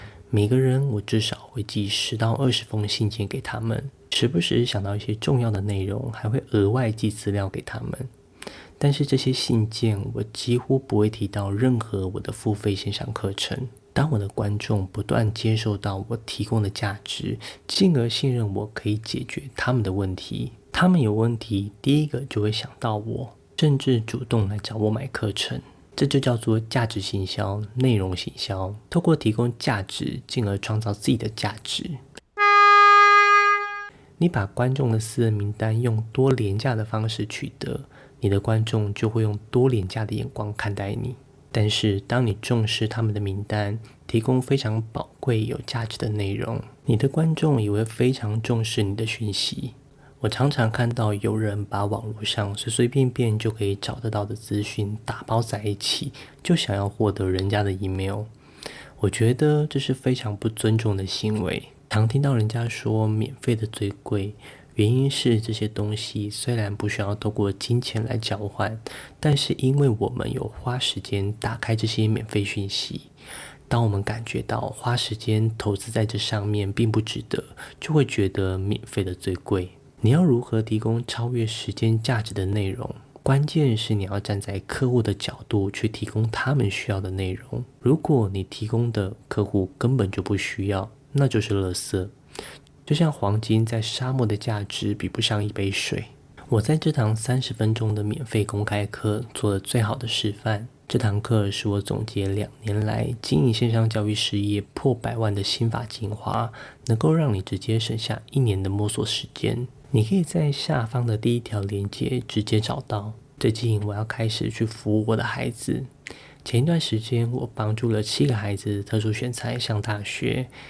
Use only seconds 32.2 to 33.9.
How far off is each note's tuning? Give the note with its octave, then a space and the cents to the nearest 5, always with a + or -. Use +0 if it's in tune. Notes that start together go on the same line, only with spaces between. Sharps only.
G#4 -25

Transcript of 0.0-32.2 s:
每个人我至少会寄十到二十封信件给他们，时不时想到一些重要的内容，还会额外寄资料给他们。但是这些信件我几乎不会提到任何我的付费线上课程。当我的观众不断接受到我提供的价值，进而信任我可以解决他们的问题，他们有问题第一个就会想到我。甚至主动来找我买课程，这就叫做价值行销、内容行销。透过提供价值，进而创造自己的价值。